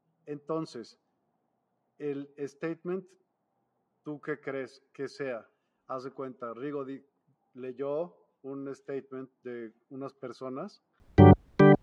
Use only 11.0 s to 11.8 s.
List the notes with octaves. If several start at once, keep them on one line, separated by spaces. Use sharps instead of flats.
G2 D3 F#3 G4
D3 G3 G4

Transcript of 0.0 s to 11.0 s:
Entonces, el statement, ¿tú qué crees que sea? Haz de cuenta, Rigo leyó un statement de unas personas